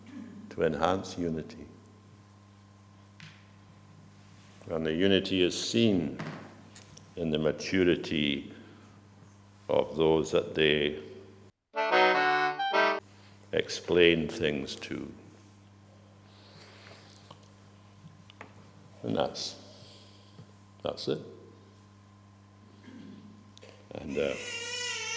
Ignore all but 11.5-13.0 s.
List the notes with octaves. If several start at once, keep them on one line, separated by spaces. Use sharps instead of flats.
A3 D4
F#3 B3 D#4
D3 F#4
G5
G3 A3 D#4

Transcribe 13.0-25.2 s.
explain things to. And that's, that's it. And uh,